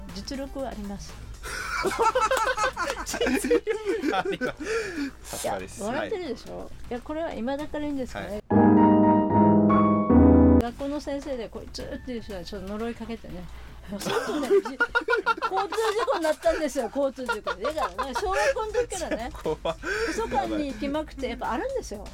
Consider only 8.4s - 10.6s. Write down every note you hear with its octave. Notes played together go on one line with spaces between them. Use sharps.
G#2 G3 A#3 D#4 G#5
A#5
A#5
G#2 E3 G3 A#5
C#6
E2 C#3 G3 B3 D#4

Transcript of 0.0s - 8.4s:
実力はあります。笑ってはい。るでしょ、い、やこれは今だからいいんですけどね、はい。